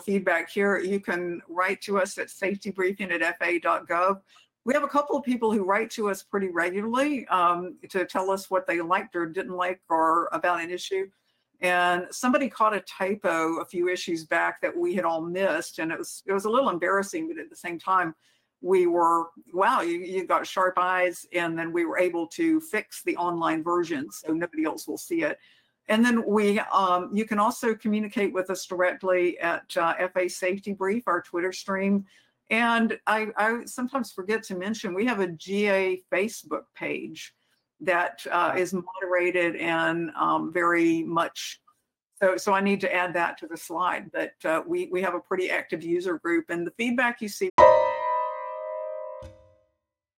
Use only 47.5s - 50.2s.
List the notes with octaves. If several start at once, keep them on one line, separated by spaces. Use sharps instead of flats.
C5 D5 D#5 A#5 B5